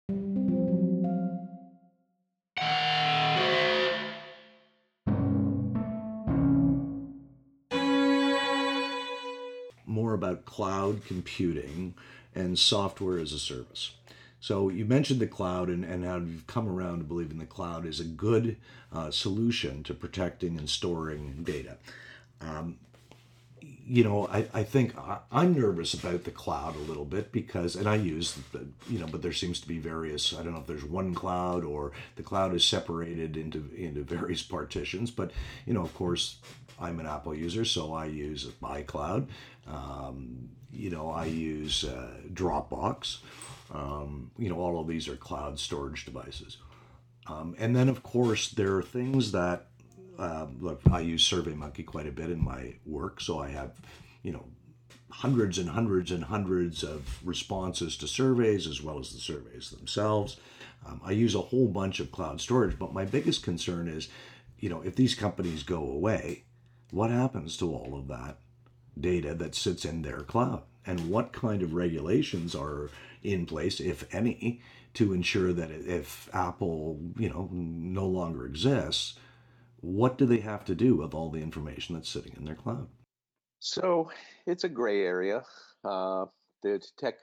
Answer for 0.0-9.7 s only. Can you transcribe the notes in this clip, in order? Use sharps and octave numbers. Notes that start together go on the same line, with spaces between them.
G3
C4
F3
F#3
F5
D#3 F#5
F#4 C5
G2 B2 G#3 C#4
A3
A1 C3 C#4
C#4 B4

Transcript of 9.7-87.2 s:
more about cloud computing and software as a service. So you mentioned the cloud and, and how you've come around to believing the cloud is a good uh, solution to protecting and storing data. Um, you know, I, I think I, am nervous about the cloud a little bit because, and I use, you know, but there seems to be various. I don't know if there's one cloud or the cloud is separated into into various partitions. But you know, of course, I'm an Apple user, so I use iCloud. Um, you know, I use uh, Dropbox. Um, you know, all of these are cloud storage devices. Um, and then, of course, there are things that uh, look. I use SurveyMonkey quite a bit in my work, so I have, you know, hundreds and hundreds and hundreds of responses to surveys as well as the surveys themselves. Um, I use a whole bunch of cloud storage, but my biggest concern is, you know, if these companies go away, what happens to all of that data that sits in their cloud? And what kind of regulations are in place, if any, to ensure that if Apple, you know, no longer exists, what do they have to do with all the information that's sitting in their cloud? So it's a gray area. Uh, the tech